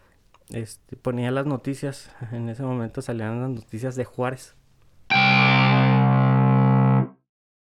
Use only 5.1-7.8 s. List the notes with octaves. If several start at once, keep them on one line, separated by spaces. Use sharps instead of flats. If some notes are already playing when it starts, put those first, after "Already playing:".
C2 G5